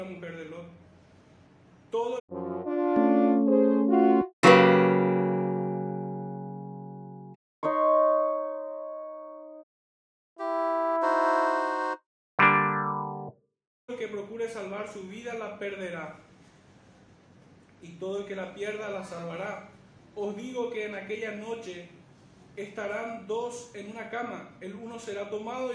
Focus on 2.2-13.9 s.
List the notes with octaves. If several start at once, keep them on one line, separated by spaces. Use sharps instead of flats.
F#2 F3
D4 F4 D5
A3 C#4
G#4 C5
F4 F#4
C#3 F#3 A#3 G4 B4
D#4 C#5 C6 C#6
E4 G4
D#4 F#4 C5
D3 G3 A#3 D4